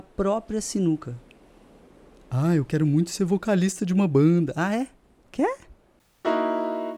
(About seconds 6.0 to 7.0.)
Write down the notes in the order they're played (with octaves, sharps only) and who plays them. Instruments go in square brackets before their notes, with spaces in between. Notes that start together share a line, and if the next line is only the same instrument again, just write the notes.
[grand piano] A#3 D#4 E4 F#4